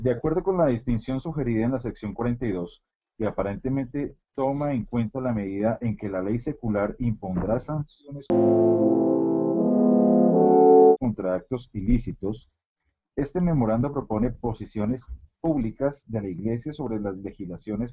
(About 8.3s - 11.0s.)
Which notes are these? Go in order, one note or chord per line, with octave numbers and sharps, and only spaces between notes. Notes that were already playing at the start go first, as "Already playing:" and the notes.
Already playing: A2 E3 A3 C4 F4
C3 E3 A3 C4 E4
F3 G#3 B3
E3 G#3 C#4 F#4 A4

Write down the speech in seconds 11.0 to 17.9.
contra actos ilícitos, este memorando propone posiciones públicas de la Iglesia sobre las legislaciones